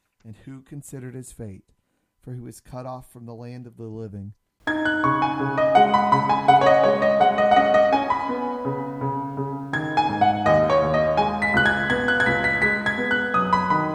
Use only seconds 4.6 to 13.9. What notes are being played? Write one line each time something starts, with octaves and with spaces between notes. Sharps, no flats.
D#4 G#6
F#6
C#3 C#6
G#5
C#3
D#5
G#3 F#5
B5
C#3 B5
G#5
C#3 F#5
C#5
D#5
G#3 C#5
D#5
G#3 F#5
D#5
F#5
C#4 D#5
D#5
C#4 G#5
B5
B3
C#3
C#3
C#3
D#3 G#6
G#5
G#2
F#5
D#2 D#5
C#5
D#2
D#5
G#3 G#5
B6
C#2 F#6
G#6
B3 G#6
F#6
G#6
C#2 B6
B6
G#3 B6
G#6
B3
F#6
F#2 D#6
B5
D#3 B5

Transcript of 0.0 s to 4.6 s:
And who considered his fate? For he was cut off from the land of the living.